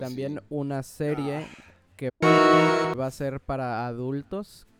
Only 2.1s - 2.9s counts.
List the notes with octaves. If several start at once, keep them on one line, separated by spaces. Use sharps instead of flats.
E3 D#4 F#4 A#4 E5 C#7